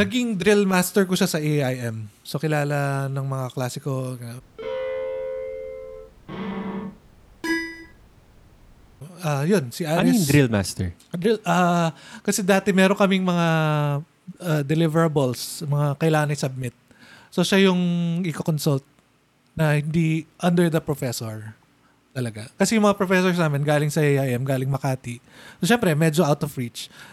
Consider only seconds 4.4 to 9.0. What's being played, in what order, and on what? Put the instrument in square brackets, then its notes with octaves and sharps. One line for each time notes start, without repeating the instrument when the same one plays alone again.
[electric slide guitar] A4 C5
D#3 F#3 G3 A3
[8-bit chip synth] E4 G#6 B6